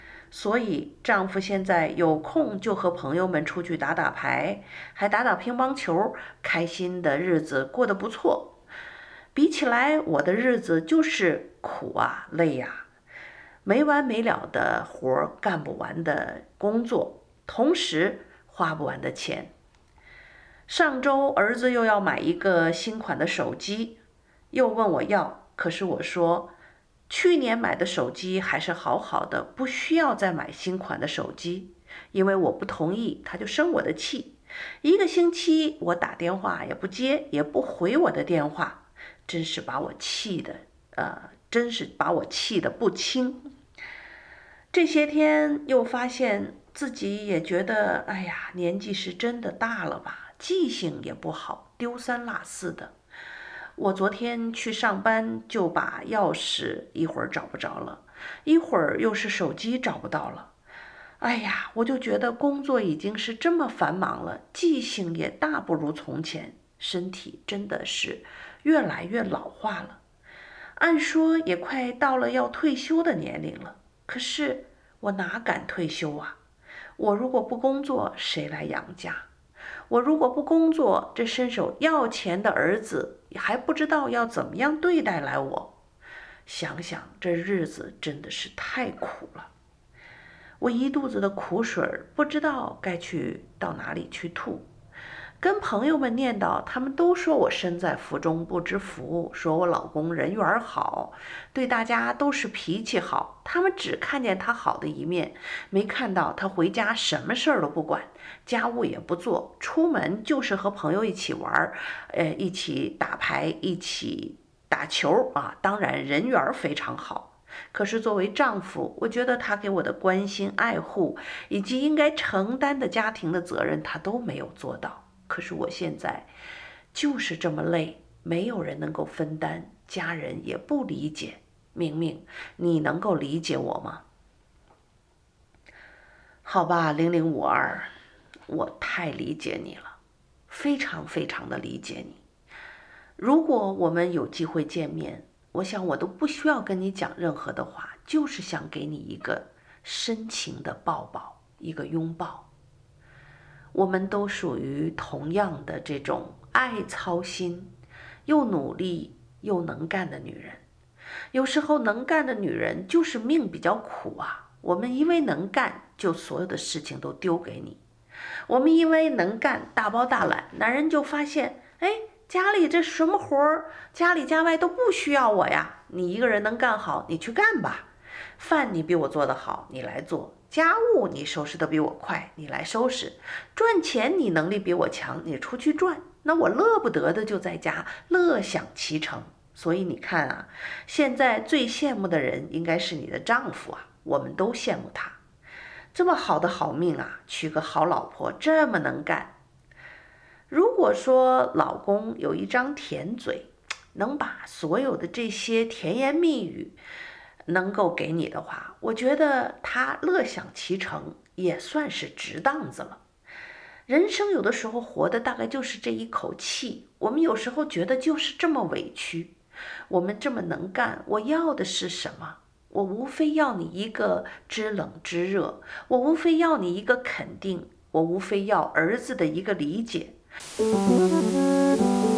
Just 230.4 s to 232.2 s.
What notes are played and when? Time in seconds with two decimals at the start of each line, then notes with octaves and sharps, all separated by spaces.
230.59 A3
230.72 G3
230.87 F#3 B3
230.98 F#4
231.09 E4
231.21 A3
231.33 C#4
231.72 A3
231.79 G3 B3
232.02 A3